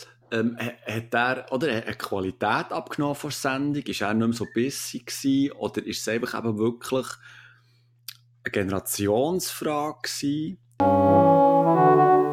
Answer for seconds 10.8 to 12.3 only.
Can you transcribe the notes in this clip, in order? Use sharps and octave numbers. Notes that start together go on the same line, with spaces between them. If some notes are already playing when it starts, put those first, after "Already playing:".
Already playing: G2 C#4
E3
E3
E4
D3 F#4
F#4
D3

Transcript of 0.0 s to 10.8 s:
ähm, ha- hat er, oder hat Qualität abgenommen von der Sendung? Ist er nicht mehr so busy gewesen? Oder ist es einfach eben wirklich eine Generationsfrage gewesen?